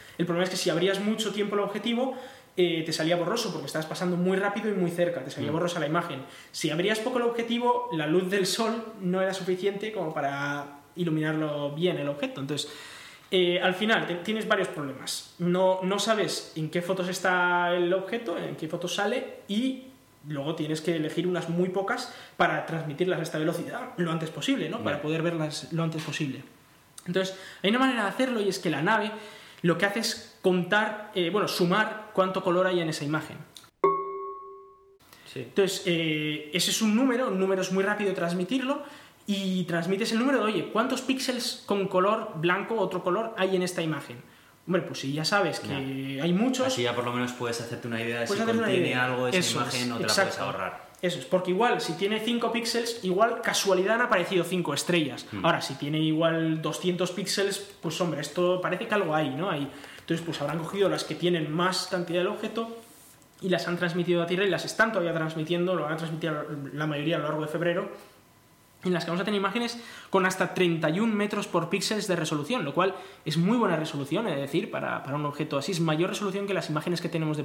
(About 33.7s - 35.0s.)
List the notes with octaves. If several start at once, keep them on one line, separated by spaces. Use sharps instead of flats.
G4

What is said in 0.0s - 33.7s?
El problema es que si abrías mucho tiempo el objetivo, eh, te salía borroso porque estabas pasando muy rápido y muy cerca, te salía borrosa la imagen. Si abrías poco el objetivo, la luz del sol no era suficiente como para iluminarlo bien el objeto. Entonces, eh, al final te- tienes varios problemas. No, no sabes en qué fotos está el objeto, en qué fotos sale y luego tienes que elegir unas muy pocas para transmitirlas a esta velocidad lo antes posible, ¿no? Para poder verlas lo antes posible. Entonces, hay una manera de hacerlo y es que la nave lo que hace es contar, eh, bueno, sumar cuánto color hay en esa imagen.